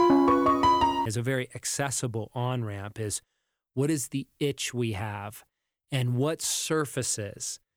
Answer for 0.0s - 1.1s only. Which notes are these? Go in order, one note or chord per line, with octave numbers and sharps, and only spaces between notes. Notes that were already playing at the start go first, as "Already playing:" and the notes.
Already playing: F4 B5
C#4
B4 C#6
D#5 C#6
F4 B5
C#4 A#5